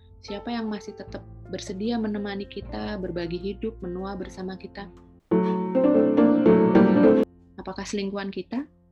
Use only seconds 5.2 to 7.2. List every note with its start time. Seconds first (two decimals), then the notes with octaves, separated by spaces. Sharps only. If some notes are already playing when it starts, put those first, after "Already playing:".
5.31 F#3 A3
5.75 C4
5.84 D4
5.94 A3 C4
6.17 A#3 D4
6.46 F#3 A3
6.75 G3 A#3
6.96 D4
7.03 A3 C4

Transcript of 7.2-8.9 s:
Apakah selingkuhan kita